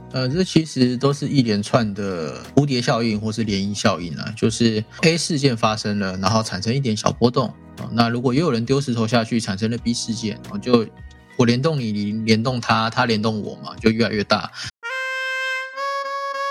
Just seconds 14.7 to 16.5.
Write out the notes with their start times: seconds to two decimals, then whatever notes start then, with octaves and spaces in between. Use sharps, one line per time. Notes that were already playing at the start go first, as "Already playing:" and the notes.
14.84 A#4
14.90 C5
15.76 C#5
16.04 C#5
16.33 C#5